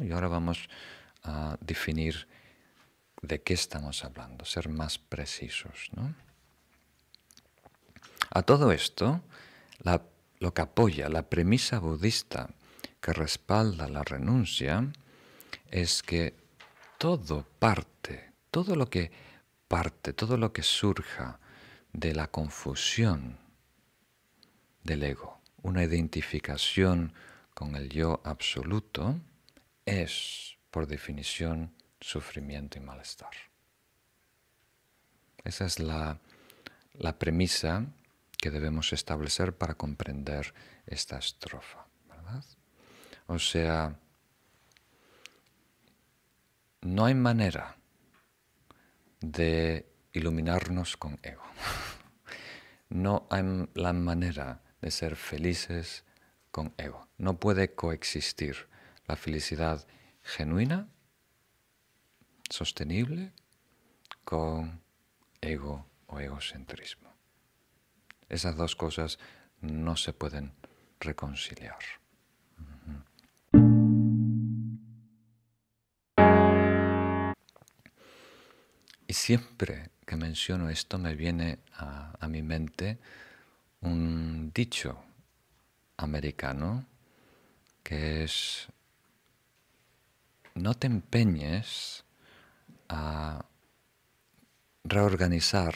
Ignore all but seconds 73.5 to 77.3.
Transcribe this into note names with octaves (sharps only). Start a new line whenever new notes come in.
A#2 A3 D4
F#2 G#3